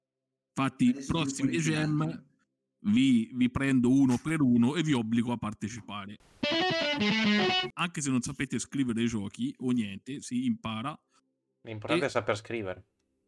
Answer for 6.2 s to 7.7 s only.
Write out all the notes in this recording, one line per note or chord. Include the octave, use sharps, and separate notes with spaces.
D4
E4
F#4
E4
D4
G#3
A3
G#3
F#4
F#4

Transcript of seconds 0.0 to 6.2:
Infatti, Adesso il gem. Vi, vi prendo uno per uno e vi obbligo a partecipare.